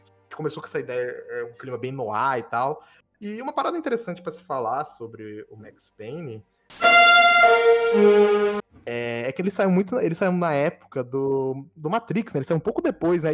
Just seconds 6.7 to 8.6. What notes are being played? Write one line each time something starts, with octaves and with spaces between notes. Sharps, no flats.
F5
A#4
G#3